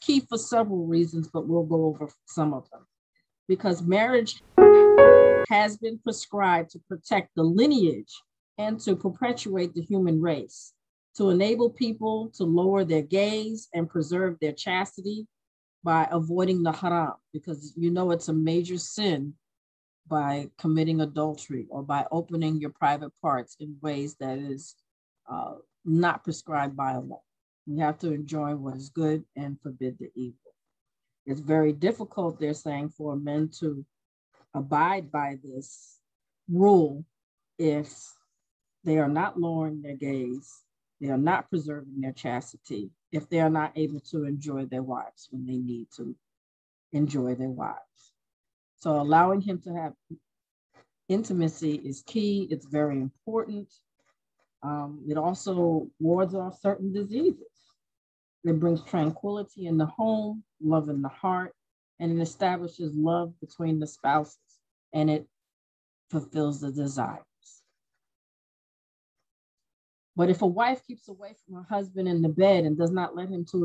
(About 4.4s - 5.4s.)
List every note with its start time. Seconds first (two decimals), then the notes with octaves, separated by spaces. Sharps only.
4.58 F#4
4.61 G#4
4.98 C#5
5.04 B4